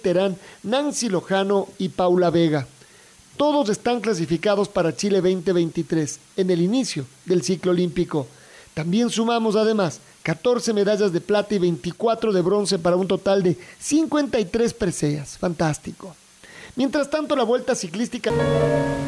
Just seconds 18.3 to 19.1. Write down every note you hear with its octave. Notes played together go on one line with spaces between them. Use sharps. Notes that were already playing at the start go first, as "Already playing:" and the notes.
Already playing: E2 D3 A#3 A#4
C#5
E5
C#3 D5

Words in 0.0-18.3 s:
Terán, Nancy Lojano y Paula Vega. Todos están clasificados para Chile 2023 en el inicio del ciclo olímpico. También sumamos además 14 medallas de plata y 24 de bronce para un total de 53 preseas. Fantástico. Mientras tanto, la Vuelta Ciclística